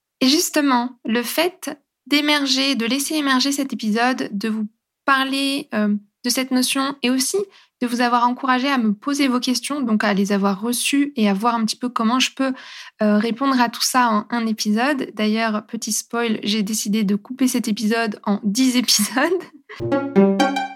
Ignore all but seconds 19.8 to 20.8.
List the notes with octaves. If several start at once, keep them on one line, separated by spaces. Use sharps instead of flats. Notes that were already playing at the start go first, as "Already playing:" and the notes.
Already playing: A#2
C#4
G3
C#4 G5
G5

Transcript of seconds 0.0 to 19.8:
Et justement, le fait d'émerger, de laisser émerger cet épisode, de vous parler euh, de cette notion et aussi de vous avoir encouragé à me poser vos questions, donc à les avoir reçues et à voir un petit peu comment je peux euh, répondre à tout ça en un épisode. D'ailleurs, petit spoil, j'ai décidé de couper cet épisode en 10 épisodes